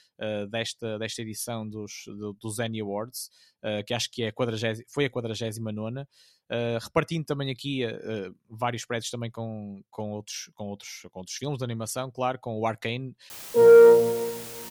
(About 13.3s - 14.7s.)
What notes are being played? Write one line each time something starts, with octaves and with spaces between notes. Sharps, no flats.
A#2 F3 A#3 A#4